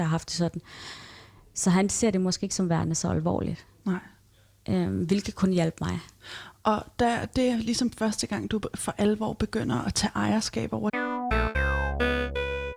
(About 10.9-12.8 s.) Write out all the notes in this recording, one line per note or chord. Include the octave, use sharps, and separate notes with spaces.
B3 D4
A#1 A3
C#2 C5
B3
B4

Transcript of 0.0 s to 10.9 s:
der har haft det sådan. Så han ser det måske ikke som værende så alvorligt. Nej. Øhm, hvilket kun hjælpe mig. Og der, det er ligesom første gang, du for alvor begynder at tage ejerskab over